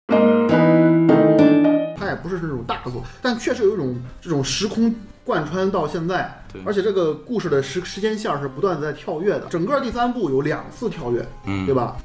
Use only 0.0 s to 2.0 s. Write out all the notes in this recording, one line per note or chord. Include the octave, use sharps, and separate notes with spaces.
G#2 A#3 D#5
E3 B3 D#4 B4
D#3 A3 D#4
D4
D#5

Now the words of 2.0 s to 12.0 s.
它也不是那种大作，但确实有一种这种时空贯穿到现在对，而且这个故事的时时间线是不断在跳跃的，整个第三部有两次跳跃，嗯对吧？